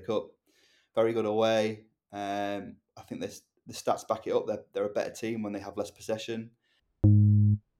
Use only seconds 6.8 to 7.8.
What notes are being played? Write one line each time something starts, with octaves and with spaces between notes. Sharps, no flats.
G#2